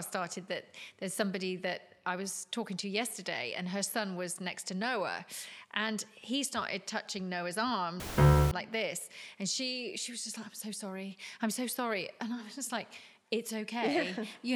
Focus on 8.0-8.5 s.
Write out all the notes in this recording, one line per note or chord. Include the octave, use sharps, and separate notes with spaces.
D2